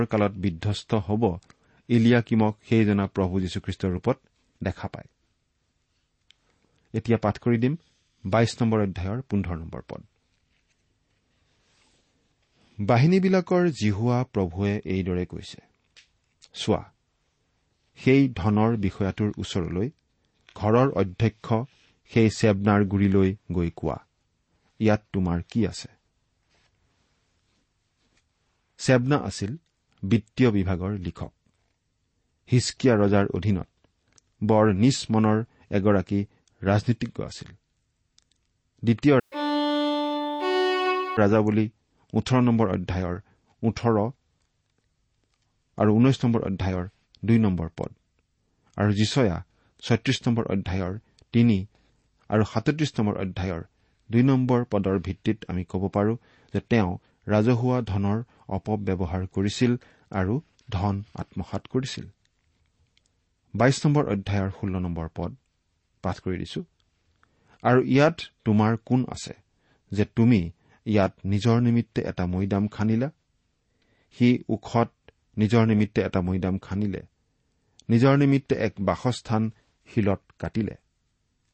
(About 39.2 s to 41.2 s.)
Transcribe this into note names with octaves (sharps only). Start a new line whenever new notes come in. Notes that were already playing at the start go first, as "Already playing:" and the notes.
D4
F#4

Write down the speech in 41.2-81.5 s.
ৰাজাৱলী ওঠৰ নম্বৰ অধ্যায়ৰ ওঠৰ আৰু ঊনৈশ নম্বৰ অধ্যায়ৰ দুই নম্বৰ পদ। আৰু জিচয়া ছয়ত্ৰিশ নম্বৰ অধ্যায়ৰ তিনি আৰু সাতত্ৰিশ নম্বৰ অধ্যায়ৰ দুই নম্বৰ পদৰ ভিত্তিত আমি ক'ব পাৰো যে তেওঁ ৰাজহুৱা ধনৰ অপব্যৱহাৰ কৰিছিল আৰু ধন আত্মসাত কৰিছিল। বাইশ নম্বৰ অধ্যায়ৰ ষোল্ল নম্বৰ পদ পাঠ কৰি দিছো। আৰু ইয়াত তোমাৰ কোন আছে যে তুমি ইয়াত নিজৰ নিমিত্তে এটা মৈদাম খান্দিলা। সি ওখত নিজৰ নিমিত্তে এটা মৈদাম খান্দিলে। নিজৰ নিমিত্তে এক বাসস্থান শিলত কাটিলে।